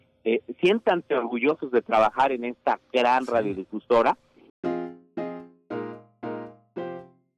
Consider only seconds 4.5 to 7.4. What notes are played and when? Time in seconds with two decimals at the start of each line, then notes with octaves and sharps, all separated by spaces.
4.64 F3 C4 F4 G#4 D#5
5.17 F3 C4 F4 G#4 D#5
5.70 A#2 G#3 D#4 A#4
6.23 A#2 G#3 D#4 A#4
6.76 C3 F3 C4 G4 C5